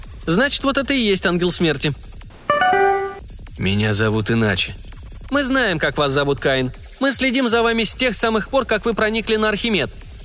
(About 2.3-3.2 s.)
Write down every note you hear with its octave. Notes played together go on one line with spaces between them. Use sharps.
D5
F#5
G4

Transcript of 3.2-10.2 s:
«Меня зовут иначе». «Мы знаем, как вас зовут, Каин. Мы следим за вами с тех самых пор, как вы проникли на Архимед».